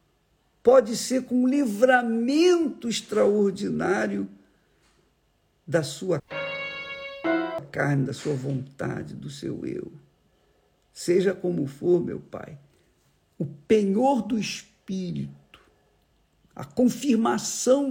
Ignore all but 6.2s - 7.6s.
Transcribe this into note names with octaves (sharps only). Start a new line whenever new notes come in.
F2 G#2 D#3 C#5
F3 E4 F#4 C5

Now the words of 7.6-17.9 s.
carne, da sua vontade, do seu eu. Seja como for, meu Pai, o penhor do Espírito, a confirmação